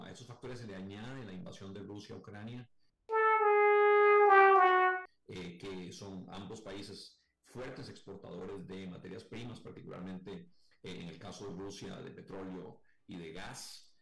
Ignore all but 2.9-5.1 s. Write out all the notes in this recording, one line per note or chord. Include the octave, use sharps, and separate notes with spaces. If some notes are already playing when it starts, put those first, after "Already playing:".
A4
G#4
G4
F#4